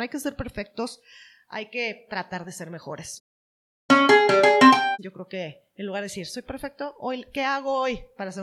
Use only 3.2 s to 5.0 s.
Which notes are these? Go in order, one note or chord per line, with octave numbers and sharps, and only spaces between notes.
C#4
G#4
G3
G#4
C4
G5